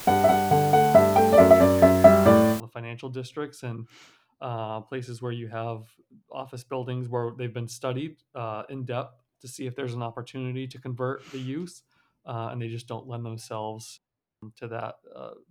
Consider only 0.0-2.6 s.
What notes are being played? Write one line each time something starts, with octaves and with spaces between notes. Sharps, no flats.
G2 F#5
E5
G2 F#5
D3 F#5
A3 F#5
G2 E5
A3 G5
D5
F#2 E5
E5
F#2 D5
F#2 E5
G3 E5
A2 D5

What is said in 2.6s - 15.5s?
the financial districts and uh, places where you have office buildings where they've been studied uh, in depth to see if there's an opportunity to convert the use, uh, and they just don't lend themselves to that uh,